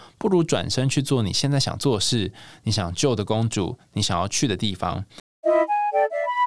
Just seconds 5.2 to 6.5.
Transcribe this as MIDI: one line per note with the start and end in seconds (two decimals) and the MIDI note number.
5.44 5.61 64
5.44 5.61 65
5.44 5.61 75
5.44 5.61 76
5.68 5.91 80
5.92 6.04 69
5.92 6.04 74
5.92 6.04 79
6.12 6.25 74
6.12 6.25 76
6.12 6.25 77
6.25 6.43 83